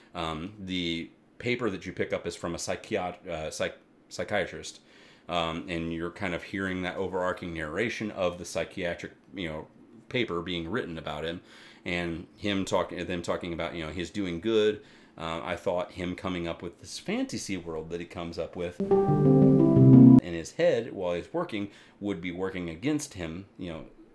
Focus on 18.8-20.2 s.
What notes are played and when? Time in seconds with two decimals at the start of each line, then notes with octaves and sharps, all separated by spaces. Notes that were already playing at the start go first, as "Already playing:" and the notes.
Already playing: G3
18.91 G4
19.08 D3
19.25 C4
19.42 G3
19.59 E4
19.76 C3
19.93 A#3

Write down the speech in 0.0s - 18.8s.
Um, the paper that you pick up is from a psychiat- uh, psych- psychiatrist, um, and you're kind of hearing that overarching narration of the psychiatric, you know, paper being written about him, and him talking, them talking about, you know, he's doing good. Uh, I thought him coming up with this fantasy world that he comes up with